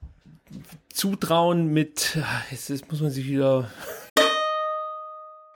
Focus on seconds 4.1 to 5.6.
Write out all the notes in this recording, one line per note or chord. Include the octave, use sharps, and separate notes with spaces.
D#5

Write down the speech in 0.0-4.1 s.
zutrauen mit, jetzt, jetzt muss man sich wieder